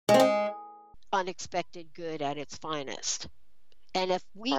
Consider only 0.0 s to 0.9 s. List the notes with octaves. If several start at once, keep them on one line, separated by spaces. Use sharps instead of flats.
G#3
C4
G#3